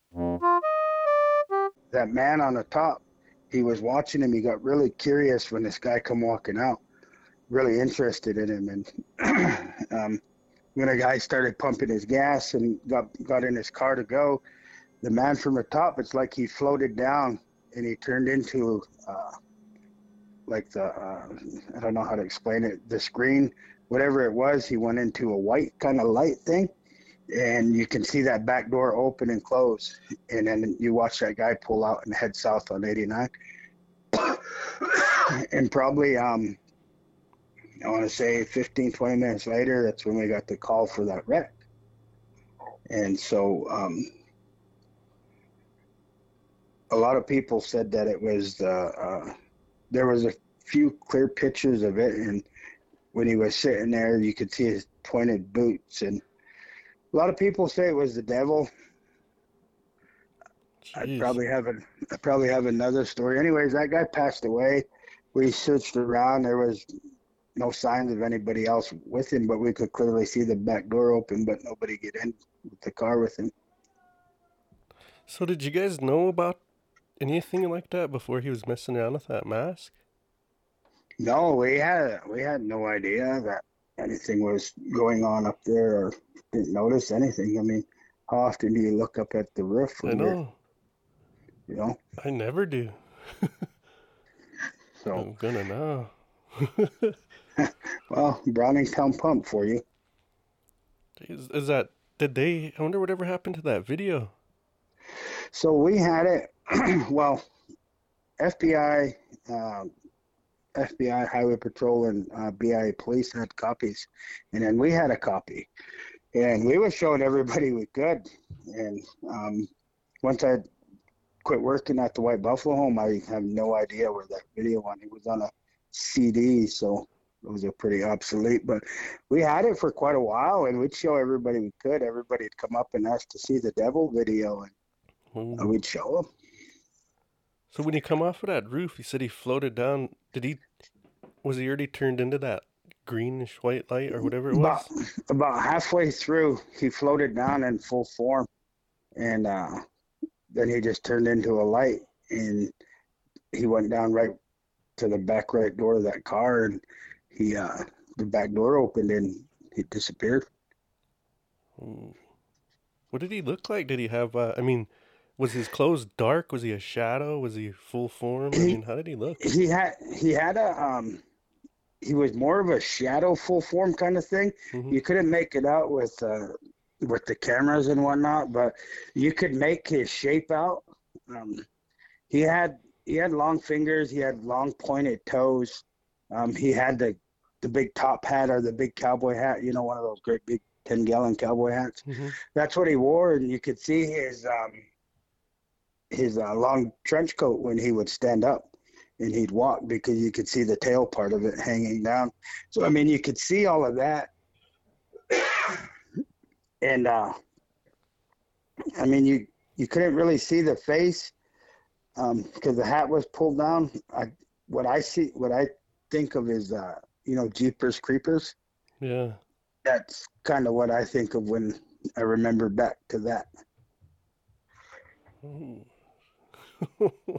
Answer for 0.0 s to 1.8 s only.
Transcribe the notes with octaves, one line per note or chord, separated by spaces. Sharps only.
F2
F4
D#5
D5
G4